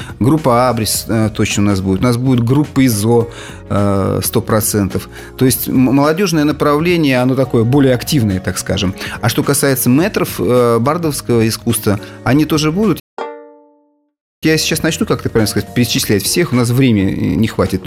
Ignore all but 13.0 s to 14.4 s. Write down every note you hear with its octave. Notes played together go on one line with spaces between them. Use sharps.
D4 A#4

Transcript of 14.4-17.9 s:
Я сейчас начну, как ты правильно сказать, перечислять всех. У нас времени не хватит.